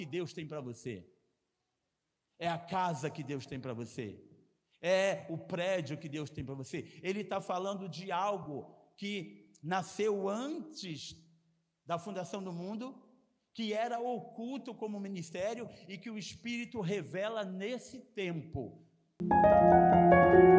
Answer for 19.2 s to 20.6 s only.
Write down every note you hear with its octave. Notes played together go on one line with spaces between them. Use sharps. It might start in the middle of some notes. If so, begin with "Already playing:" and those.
Already playing: F3 G#3
C4 G#5
D#5
F5
F3
F#5
F3 F5
C#5
F3
F#4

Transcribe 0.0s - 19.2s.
Deus tem para você. É a casa que Deus tem para você. É o prédio que Deus tem para você. Ele está falando de algo que nasceu antes da fundação do mundo, que era oculto como ministério e que o Espírito revela nesse tempo